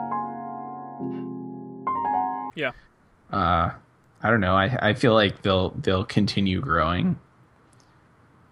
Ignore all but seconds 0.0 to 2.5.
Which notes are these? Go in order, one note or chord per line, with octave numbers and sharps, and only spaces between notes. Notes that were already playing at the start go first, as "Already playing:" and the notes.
Already playing: C#3 A#3 F5 F#5 G#5 A#5
G#5 C6
C3 F3 G#3
C6
A#5
G#5
F#5 A#5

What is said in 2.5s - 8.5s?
Yeah. Uh, I don't know. I I feel like they'll they'll continue growing. Hmm.